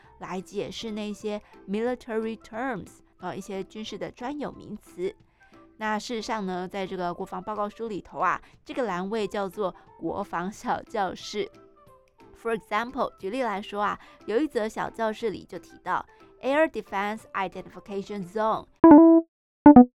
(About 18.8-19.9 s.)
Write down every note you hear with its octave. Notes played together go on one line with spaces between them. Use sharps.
E4
D4
E4
D4
B3